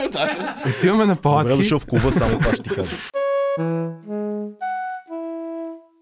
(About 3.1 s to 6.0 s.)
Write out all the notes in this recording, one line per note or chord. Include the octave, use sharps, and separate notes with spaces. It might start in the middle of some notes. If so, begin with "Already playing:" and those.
C#5
E3
G#3
F#5
E4